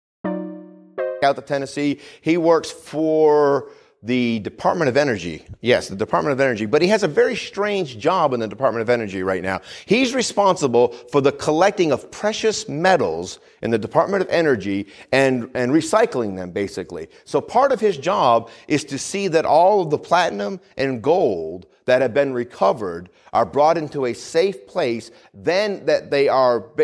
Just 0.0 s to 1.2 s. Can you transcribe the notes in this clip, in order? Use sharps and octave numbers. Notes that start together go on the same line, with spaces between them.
F#3 D#4 F4 D5
F#4 C5 D#5